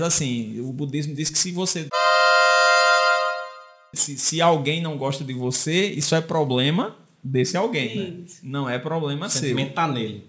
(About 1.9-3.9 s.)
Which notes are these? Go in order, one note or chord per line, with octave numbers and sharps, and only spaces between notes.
C5 D#5 F5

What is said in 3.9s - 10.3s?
se, se alguém não gosta de você, isso é problema desse alguém. né? Não é problema O seu. sentimento tá nele.